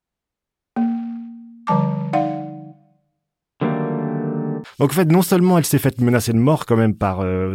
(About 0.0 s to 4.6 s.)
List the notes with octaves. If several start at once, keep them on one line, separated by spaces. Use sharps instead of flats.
A#3
D3 F3 G3 A5 D6
D#4 D5 F5 F#5
D3 D#3 F#3 G3 A3 A#3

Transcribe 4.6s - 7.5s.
Donc en fait, non seulement elle s'est faite menacer de mort quand même par euh,